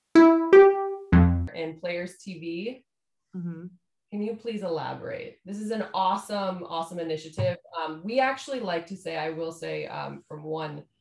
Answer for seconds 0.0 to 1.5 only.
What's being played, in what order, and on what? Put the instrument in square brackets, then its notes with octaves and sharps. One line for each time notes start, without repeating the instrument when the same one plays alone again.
[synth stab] E4
G4
F2